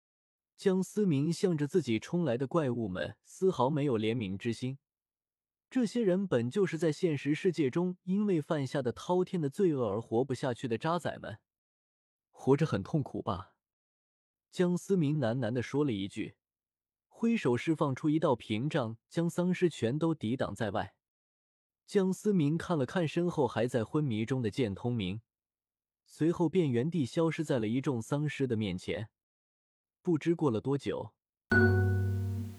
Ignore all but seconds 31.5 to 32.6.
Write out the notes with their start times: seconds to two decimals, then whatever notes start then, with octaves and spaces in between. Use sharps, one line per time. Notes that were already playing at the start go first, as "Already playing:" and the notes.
31.52 G2 A#3 F#4 F#6